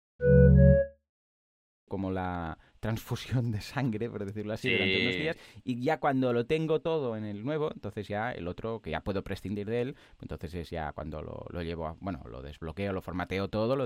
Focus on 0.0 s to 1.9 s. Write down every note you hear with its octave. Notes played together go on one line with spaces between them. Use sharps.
D2 C#3 F#3 B4
C#5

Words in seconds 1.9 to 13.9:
como la transfusión de sangre, por decirlo así, durante unos días, y ya cuando lo tengo todo en el nuevo, entonces ya el otro, que ya puedo prescindir de él, entonces es ya cuando lo, lo llevo, a, bueno, lo desbloqueo, lo formateo todo, lo